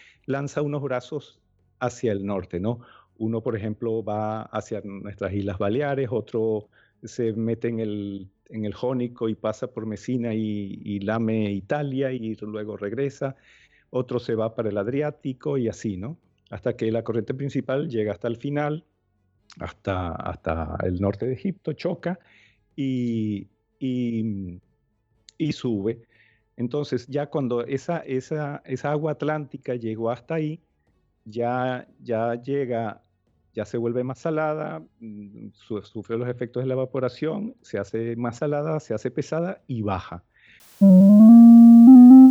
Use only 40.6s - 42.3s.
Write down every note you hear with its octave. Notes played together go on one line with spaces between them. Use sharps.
G3
F#3
G3
G#3
A3
A#3
C4
B3
C4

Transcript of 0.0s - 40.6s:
lanza unos brazos hacia el norte, ¿no? Uno, por ejemplo, va hacia nuestras Islas Baleares, otro se mete en el, en el Jónico y pasa por Messina y, lame Italia y luego regresa. Otro se va para el Adriático y así, ¿no? Hasta que la corriente principal llega hasta el final hasta, hasta el norte de Egipto, choca y, y, sube. Entonces ya cuando esa, esa, esa, agua atlántica llegó hasta ahí, ya, ya llega, ya se vuelve más salada, mm, sufre los efectos de la evaporación, se hace más salada, se hace pesada y baja.